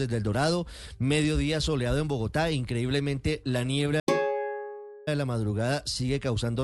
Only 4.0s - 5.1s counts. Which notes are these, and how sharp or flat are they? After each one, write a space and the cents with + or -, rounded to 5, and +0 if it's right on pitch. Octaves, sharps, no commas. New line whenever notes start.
G#4 +0 C#5 +0 A5 +0